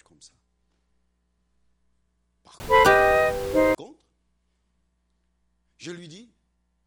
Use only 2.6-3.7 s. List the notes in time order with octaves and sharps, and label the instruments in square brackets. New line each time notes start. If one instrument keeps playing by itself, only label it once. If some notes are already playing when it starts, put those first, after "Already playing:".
[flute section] A4 C5 B5
[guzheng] G4 B4 [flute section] D#5
[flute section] D#4 C5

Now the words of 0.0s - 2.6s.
comme ça. Par